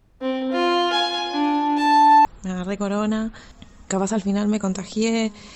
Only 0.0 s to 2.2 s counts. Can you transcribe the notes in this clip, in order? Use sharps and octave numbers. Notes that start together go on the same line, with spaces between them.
C4
F4
G#5
D4
A5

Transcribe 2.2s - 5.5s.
me agarré corona. Capaz al final me contagié